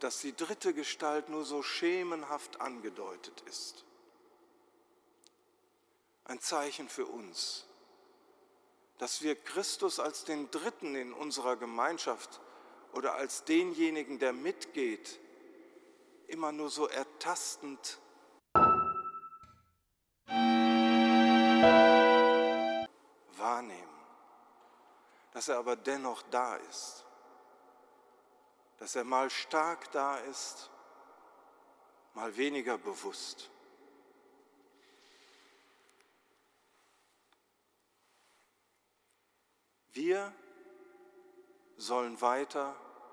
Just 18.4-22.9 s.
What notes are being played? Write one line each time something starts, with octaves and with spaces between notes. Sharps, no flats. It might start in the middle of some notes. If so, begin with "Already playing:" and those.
E6
A#3 E4 C#5 G5
B4 E5